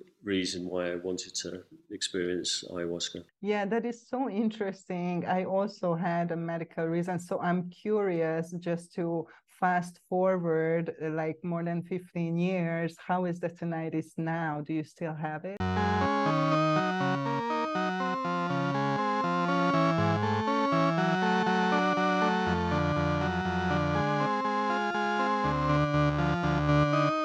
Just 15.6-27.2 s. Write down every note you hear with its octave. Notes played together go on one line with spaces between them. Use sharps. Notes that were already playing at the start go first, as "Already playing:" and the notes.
Already playing: F#2
G#3
C#4
D#3
D#4
F#3
C#3
A#3
D#4
F#3
C4
F3
C#3
G#3
C4
F3
C#4
E3
G#2
A3
C#4
E3
F#3
A3
F#3
D4
F#3
A3
F2
D3
F2
F#3
F2
D3
G#3
C4
G#3
F4
G#3
C4
D2
D3
D2
F3
D2
D3
D#4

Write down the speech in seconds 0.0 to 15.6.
reason why I wanted to experience ayahuasca. Yeah, that is so interesting. I also had a medical reason, so I'm curious just to fast forward uh, like more than 15 years, how is the tinnitus now? Do you still have it?